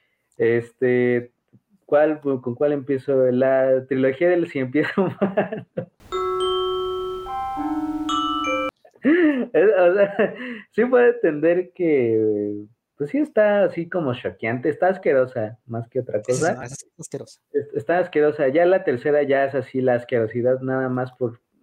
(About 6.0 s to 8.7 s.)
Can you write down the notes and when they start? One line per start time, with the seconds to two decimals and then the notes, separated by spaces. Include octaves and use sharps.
6.12 F#4 E6
6.40 F#4 G7
7.26 G5 C6
7.57 D4 D#4 F#5
8.09 D6 E6 F#7
8.44 D4 C5 D7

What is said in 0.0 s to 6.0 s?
este, ¿cuál, ¿con cuál empiezo? La trilogía del cien pies humano.